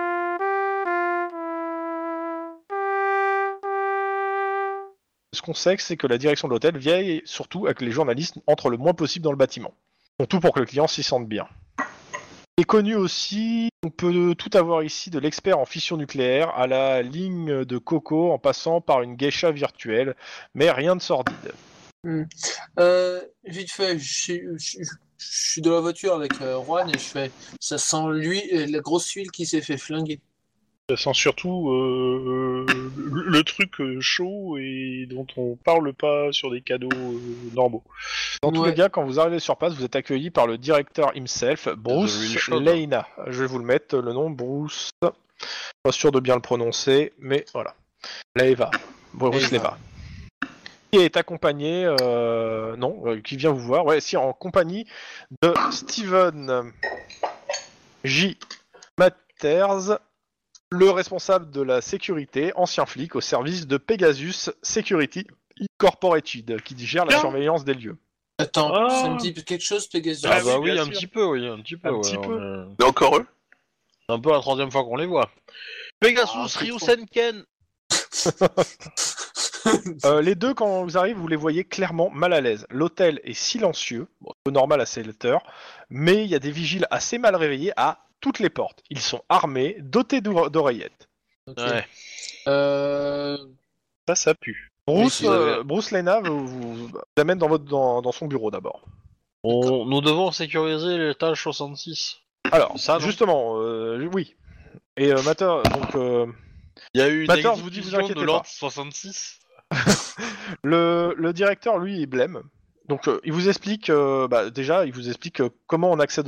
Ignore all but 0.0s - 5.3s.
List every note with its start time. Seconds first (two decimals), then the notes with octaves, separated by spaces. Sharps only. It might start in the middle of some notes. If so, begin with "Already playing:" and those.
Already playing: F4
0.39 G4
0.85 F4
1.32 E4
2.72 G4
3.65 G4